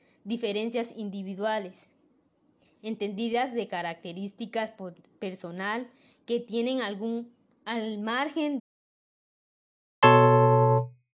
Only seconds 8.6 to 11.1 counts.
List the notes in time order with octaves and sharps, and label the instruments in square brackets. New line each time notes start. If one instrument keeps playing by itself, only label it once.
[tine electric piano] B2 A4 C#5 A5 C6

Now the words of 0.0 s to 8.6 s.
diferencias individuales, entendidas de características personal que tienen algún al margen